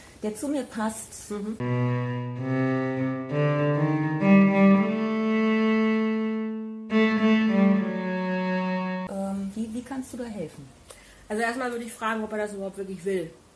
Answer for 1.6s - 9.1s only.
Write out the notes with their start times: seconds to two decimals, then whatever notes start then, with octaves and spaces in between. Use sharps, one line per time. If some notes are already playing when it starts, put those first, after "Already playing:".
Already playing: B2
2.40 C3
3.30 D3
3.75 D#3
4.20 G3
4.50 G3
4.81 A3
6.90 A3
7.20 A3
7.51 G3
7.80 F#3